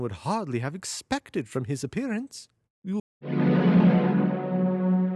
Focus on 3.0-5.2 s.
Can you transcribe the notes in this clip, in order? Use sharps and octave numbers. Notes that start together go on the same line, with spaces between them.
D3 F3 F#3 G#3 B3
F#3